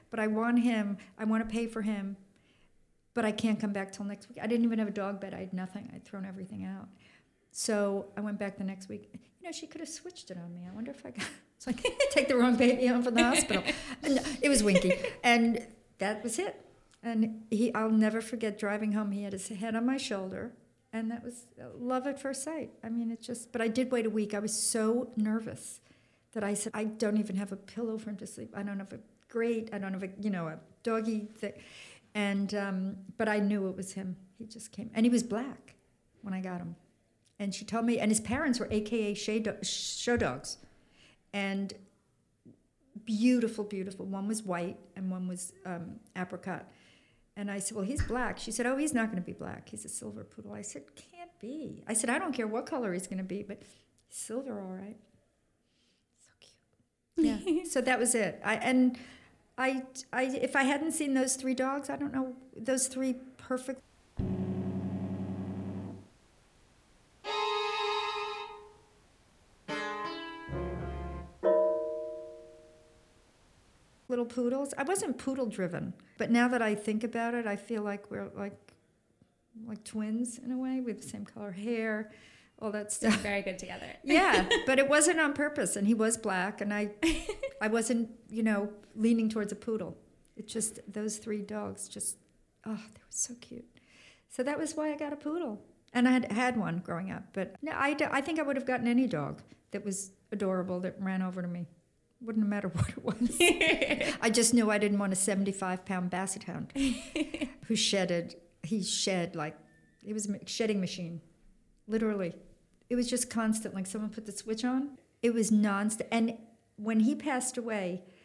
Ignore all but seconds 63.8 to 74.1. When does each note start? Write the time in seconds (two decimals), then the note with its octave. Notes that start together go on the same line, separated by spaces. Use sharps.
64.19 G2 C3 F#3
67.26 G#4 A4 A#5 C6 D#6 E6
69.68 G#3 D4 A4
70.05 E4
70.48 C#2 F#2 F3
70.77 C#2 F3
71.43 E4 F4 A#4 C#5 D#5 B5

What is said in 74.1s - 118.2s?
little poodles. I wasn't poodle driven, but now that I think about it, I feel like we're like, like twins in a way. We have the same color hair, all that stuff. Very good together. Yeah, but it wasn't on purpose, and he was black, and I, I wasn't, you know, leaning towards a poodle. It just those three dogs just, oh, they were so cute. So that was why I got a poodle, and I had had one growing up. But no, I, I think I would have gotten any dog that was adorable that ran over to me. Wouldn't matter what it was. I just knew I didn't want a seventy-five pound basset hound who shedded. He shed like It was a shedding machine, literally. It was just constant, like someone put the switch on. It was nonstop. And when he passed away,